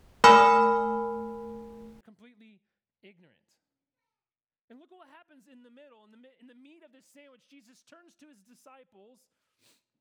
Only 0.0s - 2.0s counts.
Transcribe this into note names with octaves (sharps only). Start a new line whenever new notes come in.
A3 A#4 G#5 B5 E6 F6